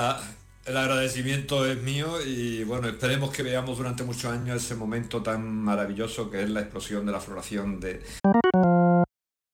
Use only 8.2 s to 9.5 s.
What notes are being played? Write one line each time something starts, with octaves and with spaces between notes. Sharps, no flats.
G3
A#3
F#4
F#3
F3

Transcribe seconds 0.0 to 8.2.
El agradecimiento es mío y bueno, esperemos que veamos durante muchos años ese momento tan maravilloso que es la explosión de la floración de,